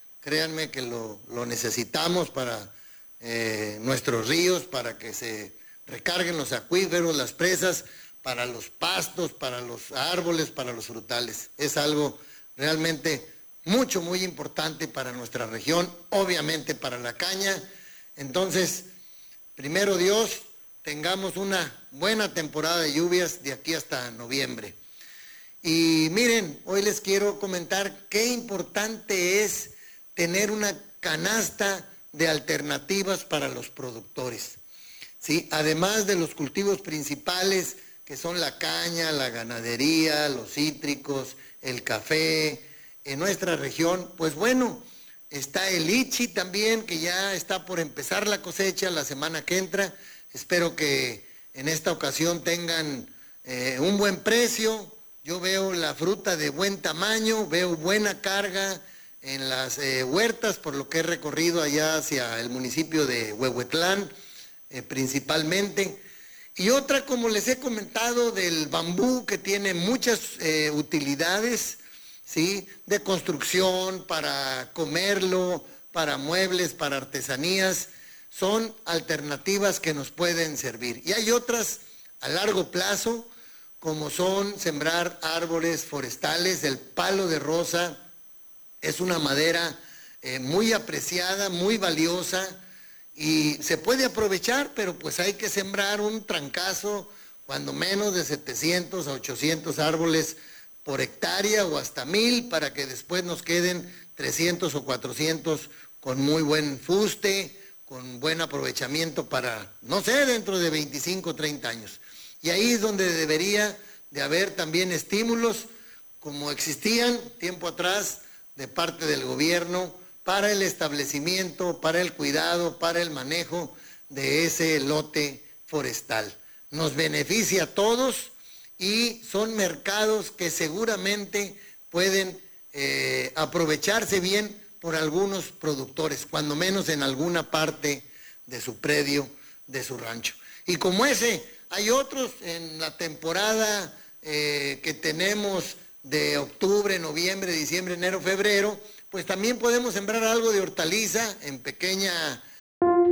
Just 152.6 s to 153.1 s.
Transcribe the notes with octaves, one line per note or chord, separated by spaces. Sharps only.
F4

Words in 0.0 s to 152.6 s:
créanme que lo, necesitamos para eh, nuestros ríos, para que se recarguen los acuíferos, las presas, para los pastos, para los árboles, para los frutales. Es algo realmente mucho, muy importante para nuestra región, obviamente para la caña. Entonces, primero Dios, tengamos una buena temporada de lluvias de aquí hasta noviembre. Y miren, hoy les quiero comentar qué importante es tener una canasta de alternativas para los productores. ¿sí? Además de los cultivos principales, que son la caña, la ganadería, los cítricos, el café, en nuestra región, pues bueno, está el ichi también, que ya está por empezar la cosecha la semana que entra Espero que en esta ocasión tengan eh, un buen precio. Yo veo la fruta de buen tamaño, veo buena carga en las eh, huertas, por lo que he recorrido allá hacia el municipio de Huehuetlán, eh, principalmente. Y otra, como les he comentado, del bambú, que tiene muchas utilidades, ¿sí? De construcción, para comerlo, para muebles, para artesanías son alternativas que nos pueden servir. Y hay otras a largo plazo, como son sembrar árboles forestales. El palo de rosa es una madera eh, muy apreciada, muy valiosa y se puede aprovechar, pero pues hay que sembrar un trancazo, cuando menos de 700 a 800 árboles por hectárea o hasta mil para que después nos queden 300 o 400 con muy buen fuste con buen aprovechamiento para, no sé, dentro de 25 o 30 años. Y ahí es donde debería de haber también estímulos como existían tiempo atrás de parte del gobierno para el establecimiento, para el cuidado, para el manejo de ese lote forestal. Nos beneficia a todos y son mercados que seguramente pueden eh, aprovecharse bien por algunos productores, cuando menos en alguna parte de su predio, de su rancho. Y como ese, hay otros en la temporada eh, que tenemos de octubre, noviembre, diciembre, enero, febrero, pues también podemos sembrar algo de hortaliza en pequeña